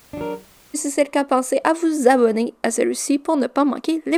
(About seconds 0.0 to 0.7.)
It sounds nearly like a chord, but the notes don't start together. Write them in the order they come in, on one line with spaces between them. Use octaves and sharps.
D4 F#3 A#4